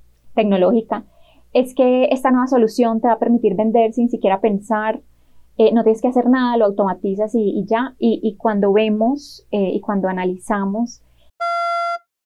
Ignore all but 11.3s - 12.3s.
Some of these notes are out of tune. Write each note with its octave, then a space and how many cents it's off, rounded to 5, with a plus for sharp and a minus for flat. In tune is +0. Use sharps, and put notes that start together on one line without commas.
F5 -30